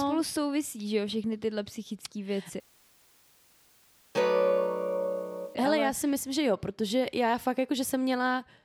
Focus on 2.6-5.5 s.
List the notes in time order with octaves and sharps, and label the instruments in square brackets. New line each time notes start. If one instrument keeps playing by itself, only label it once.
[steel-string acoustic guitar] F#3 A3 D#4 B4 C#5 D5